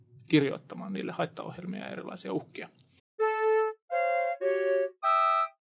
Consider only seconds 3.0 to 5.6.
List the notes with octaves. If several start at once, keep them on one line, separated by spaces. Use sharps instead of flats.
A4
C5 C#5 F5
F#4 G4 C#5
E5 G5 D#6 E6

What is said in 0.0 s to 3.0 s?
kirjoittamaan niille haittaohjelmia ja erilaisia uhkia.